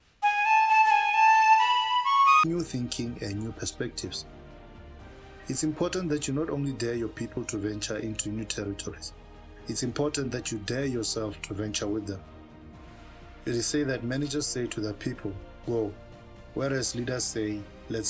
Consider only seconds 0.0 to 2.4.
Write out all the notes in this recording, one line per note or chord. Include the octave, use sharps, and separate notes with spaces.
G#5
A5
A5
A5
G#5
A5
B5
C#6
D#6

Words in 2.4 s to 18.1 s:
new thinking and new perspectives. It's important that you not only dare your people to venture into new territories, it's important that you dare yourself to venture with them. It is said that managers say to their people, Go, whereas leaders say, Let's